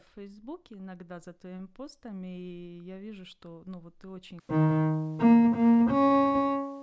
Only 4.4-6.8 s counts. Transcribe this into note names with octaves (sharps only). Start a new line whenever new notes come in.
D#3
A#3
A#3
C#4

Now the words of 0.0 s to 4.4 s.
в Фейсбуке иногда за твоими постами, и я вижу, что ну вот ты очень